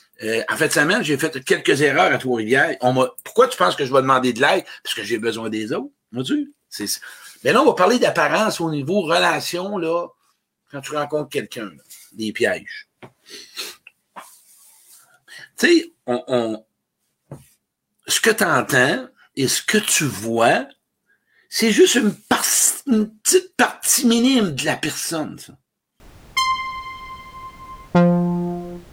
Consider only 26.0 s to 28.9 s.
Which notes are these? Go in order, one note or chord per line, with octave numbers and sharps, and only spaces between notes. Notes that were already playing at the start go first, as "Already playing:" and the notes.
C6
F3